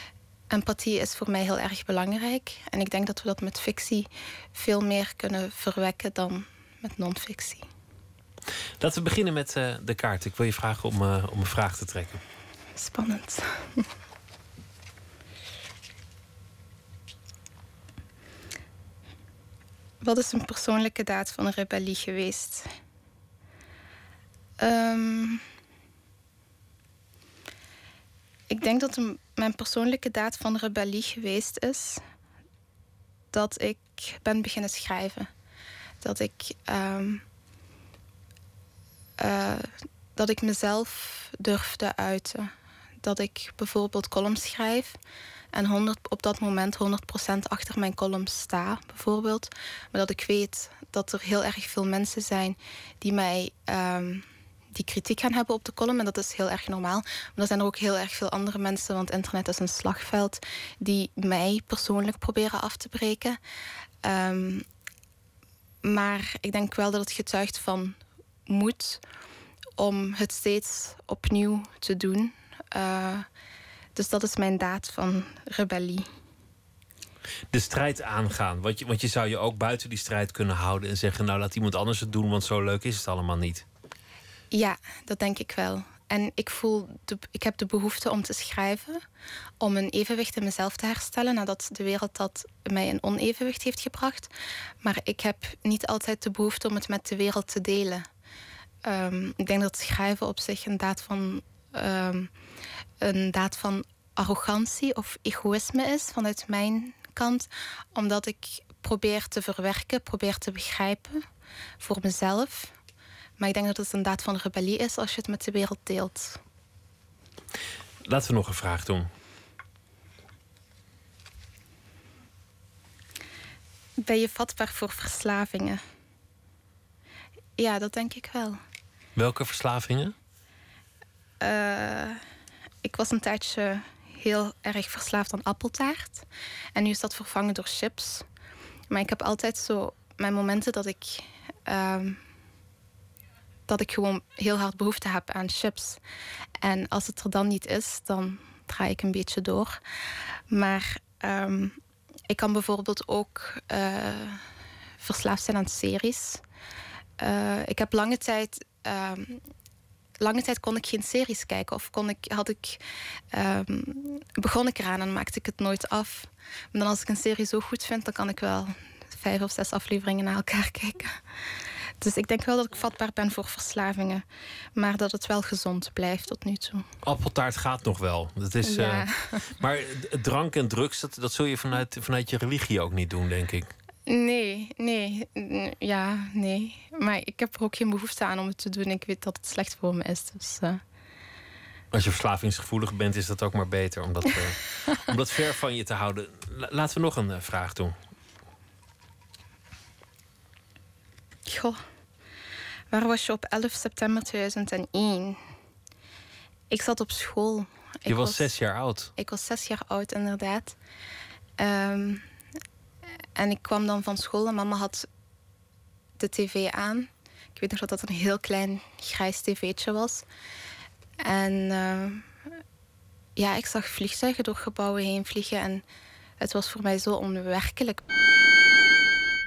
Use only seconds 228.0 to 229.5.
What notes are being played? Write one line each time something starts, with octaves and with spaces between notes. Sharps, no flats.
G6 C#7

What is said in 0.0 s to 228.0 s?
empathie is voor mij heel erg belangrijk. En ik denk dat we dat met fictie veel meer kunnen verwekken dan met non-fictie. Laten we beginnen met eh, de kaart. Ik wil je vragen om, eh, om een vraag te trekken. Spannend. Wat is een persoonlijke daad van rebellie geweest? Ehm, ik denk dat een, mijn persoonlijke daad van rebellie geweest is dat ik ben beginnen schrijven. Dat ik, ehm, eh, dat ik mezelf durfde uiten. Dat ik bijvoorbeeld columns schrijf en 100, op dat moment 100% achter mijn columns sta, bijvoorbeeld. Maar dat ik weet dat er heel erg veel mensen zijn die mij. ehm, die kritiek gaan hebben op de column. En dat is heel erg normaal. Maar er zijn er ook heel erg veel andere mensen, want internet is een slagveld, die mij persoonlijk proberen af te breken. Ehm, maar ik denk wel dat het getuigt van moed om het steeds opnieuw te doen. Eh, dus dat is mijn daad van rebellie. De strijd aangaan. Want je, want je zou je ook buiten die strijd kunnen houden en zeggen: Nou, laat iemand anders het doen, want zo leuk is het allemaal niet. Ja, dat denk ik wel. En ik voel, de, ik heb de behoefte om te schrijven, om een evenwicht in mezelf te herstellen nadat de wereld dat mij een onevenwicht heeft gebracht. Maar ik heb niet altijd de behoefte om het met de wereld te delen. Ehm, ik denk dat schrijven op zich een daad van, ehm, een daad van arrogantie of egoïsme is vanuit mijn kant, omdat ik probeer te verwerken, probeer te begrijpen voor mezelf. Maar ik denk dat het een daad van rebellie is als je het met de wereld deelt. Laten we nog een vraag doen. Ben je vatbaar voor verslavingen? Ja, dat denk ik wel. Welke verslavingen? Uh, ik was een tijdje heel erg verslaafd aan appeltaart. En nu is dat vervangen door chips. Maar ik heb altijd zo mijn momenten dat ik. Uh, dat ik gewoon heel hard behoefte heb aan chips. En als het er dan niet is, dan draai ik een beetje door. Maar um, ik kan bijvoorbeeld ook uh, verslaafd zijn aan series. Uh, ik heb lange tijd. Uh, lange tijd kon ik geen series kijken. Of kon ik, had ik, um, begon ik eraan en maakte ik het nooit af. Maar dan als ik een serie zo goed vind, dan kan ik wel vijf of zes afleveringen naar elkaar kijken. Dus ik denk wel dat ik vatbaar ben voor verslavingen. Maar dat het wel gezond blijft tot nu toe. Appeltaart gaat nog wel. Dat is, Ja. uh, maar drank en drugs, dat, dat zul je vanuit, vanuit je religie ook niet doen, denk ik. Nee, nee. Ja, nee. Maar ik heb er ook geen behoefte aan om het te doen. Ik weet dat het slecht voor me is. Dus, uh... Als je verslavingsgevoelig bent, is dat ook maar beter om dat, uh, om dat ver van je te houden. Laten we nog een vraag doen. Goh, waar was je op 11 september 2001? Ik zat op school. Je was, was, zes jaar oud. Ik was zes jaar oud, inderdaad. Um, en ik kwam dan van school en mama had de tv aan. Ik weet nog dat dat een heel klein grijs tv'tje was. En uh, ja, ik zag vliegtuigen door gebouwen heen vliegen. En het was voor mij zo onwerkelijk.